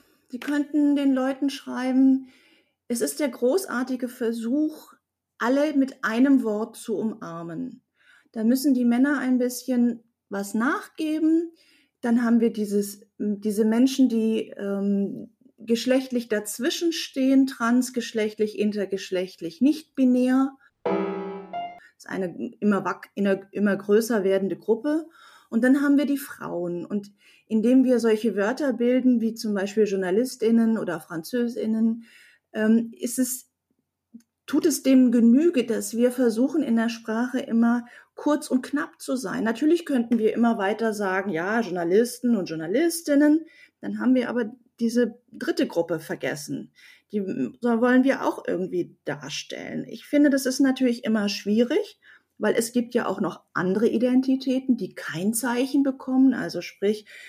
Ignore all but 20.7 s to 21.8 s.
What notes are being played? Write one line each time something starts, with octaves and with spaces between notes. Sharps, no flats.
F#3 G3 E4 G#4 B4
F5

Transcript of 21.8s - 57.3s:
Das ist eine immer, immer, immer größer werdende Gruppe. Und dann haben wir die Frauen. Und indem wir solche Wörter bilden, wie zum Beispiel JournalistInnen oder FranzösInnen, ähm, ist es tut es dem Genüge, dass wir versuchen, in der Sprache immer kurz und knapp zu sein. Natürlich könnten wir immer weiter sagen, ja, Journalisten und Journalistinnen, dann haben wir aber diese dritte Gruppe vergessen. Die wollen wir auch irgendwie darstellen. Ich finde, das ist natürlich immer schwierig, weil es gibt ja auch noch andere Identitäten, die kein Zeichen bekommen, also sprich